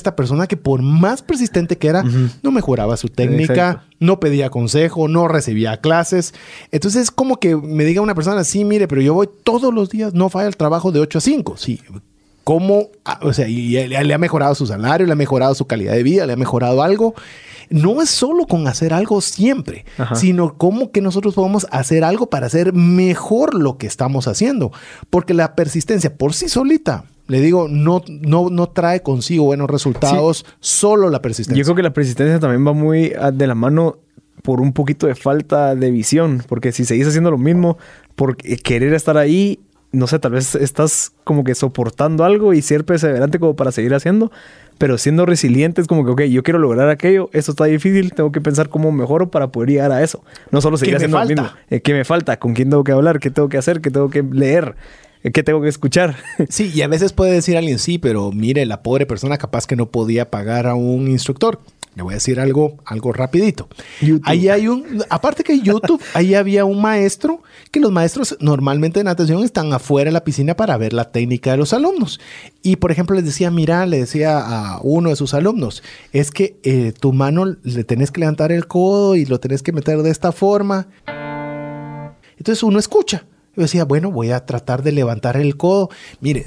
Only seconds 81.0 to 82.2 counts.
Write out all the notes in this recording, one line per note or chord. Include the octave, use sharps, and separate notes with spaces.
D3 A#3 D4